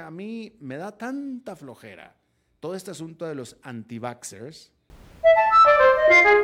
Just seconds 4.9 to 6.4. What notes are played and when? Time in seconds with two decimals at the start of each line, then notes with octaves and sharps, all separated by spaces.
5.24 E5
5.36 A5
5.50 E6
5.66 D5
5.79 C5
5.96 D#5
6.09 F4
6.24 G#4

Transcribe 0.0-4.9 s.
a mí me da tanta flojera todo este asunto de los anti-vaxxers,